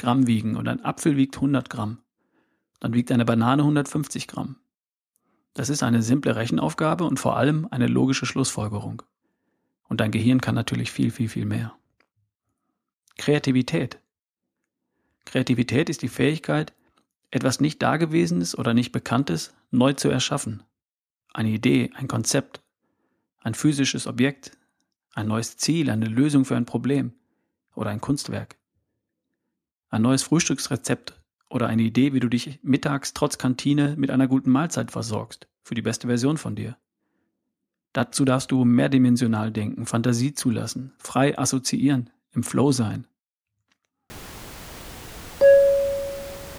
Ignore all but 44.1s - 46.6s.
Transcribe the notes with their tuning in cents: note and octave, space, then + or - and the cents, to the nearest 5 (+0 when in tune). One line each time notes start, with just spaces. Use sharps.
C#5 +10